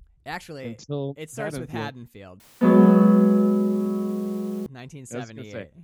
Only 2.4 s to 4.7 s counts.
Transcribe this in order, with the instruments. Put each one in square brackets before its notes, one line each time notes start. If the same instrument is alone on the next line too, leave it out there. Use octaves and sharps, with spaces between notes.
[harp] F#3 G#3 B3